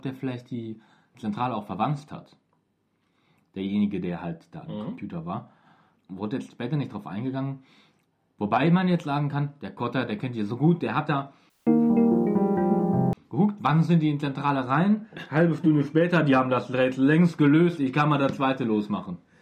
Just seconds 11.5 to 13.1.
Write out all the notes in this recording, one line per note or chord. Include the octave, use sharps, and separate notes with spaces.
D#3 A#3
G3
A#3
F3
G#3
G3
F3 G3
G#3
G3
C3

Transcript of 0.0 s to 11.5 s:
der vielleicht die Zentrale auch verwandt hat. Derjenige, der halt da am Computer war. Wurde jetzt später nicht drauf eingegangen. Wobei man jetzt sagen kann, der Kotter, der kennt ihr so gut, der hat da